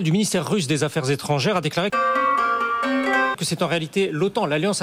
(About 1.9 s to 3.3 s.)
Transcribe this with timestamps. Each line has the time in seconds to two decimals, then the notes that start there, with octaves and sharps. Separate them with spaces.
1.92 A#3 C5
2.15 C#4
2.38 A#3 A#4
2.61 A#3
2.83 C4 C#5
3.03 G4 C#5
3.13 C5